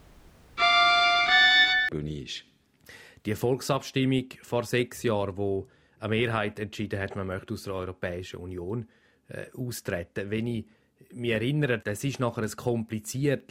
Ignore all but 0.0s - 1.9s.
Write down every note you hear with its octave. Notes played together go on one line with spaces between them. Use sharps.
F5 D6
F#5 A6